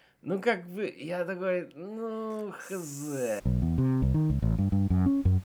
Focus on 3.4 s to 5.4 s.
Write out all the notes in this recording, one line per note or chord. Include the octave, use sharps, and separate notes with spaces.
B1
E2
C3
C2
D#3
C#2
A1
G2
G2
F#2
C#4
F#2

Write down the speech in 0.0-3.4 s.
ну, как бы, я такой, ну, хз.